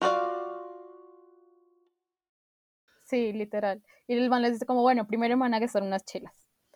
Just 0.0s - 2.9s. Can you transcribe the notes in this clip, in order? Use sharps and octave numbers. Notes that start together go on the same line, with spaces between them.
F4 F#4 B4 D5 F5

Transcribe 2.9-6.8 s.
Sí, literal. Y el man les dice como, bueno, primero me van a gastar unas chelas.